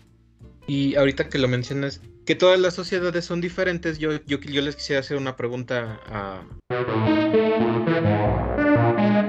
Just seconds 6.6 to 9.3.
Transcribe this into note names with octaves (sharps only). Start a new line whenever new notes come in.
B2
A2
D#4
A3
A#2
E3
G#2
B1
D4
A#2
G#3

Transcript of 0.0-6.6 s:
Y ahorita que lo mencionas, que todas las sociedades son diferentes, yo, yo, les quisiera hacer una pregunta a,